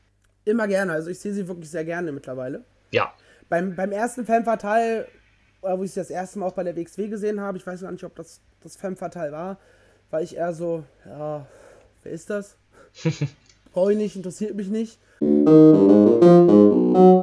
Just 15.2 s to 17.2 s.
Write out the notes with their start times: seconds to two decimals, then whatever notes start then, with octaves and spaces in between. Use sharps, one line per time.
15.21 D2
15.46 D#3
15.73 G2
15.88 G#2
16.05 A#2
16.21 F3
16.48 G#2
16.70 B1
16.94 F#3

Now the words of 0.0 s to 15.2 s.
Immer gerne. Also ich sehe sie wirklich sehr gerne mittlerweile. Ja. Beim, beim ersten Femme Fatale, wo ich sie das erste Mal auch bei der WXW gesehen habe, ich weiß gar nicht, ob das das Femme Fatale war, war ich eher so, ja, wer ist das? Brauche ich nicht, interessiert mich nicht.